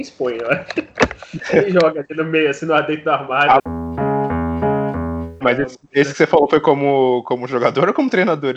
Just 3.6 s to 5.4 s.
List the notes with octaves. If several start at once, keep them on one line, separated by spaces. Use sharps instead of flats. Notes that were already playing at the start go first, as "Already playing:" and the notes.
E2
C#3 G#3
E2
C#3 G#3
E2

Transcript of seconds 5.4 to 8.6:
mas né? esse, esse, que você falou foi como, como jogador ou como treinador?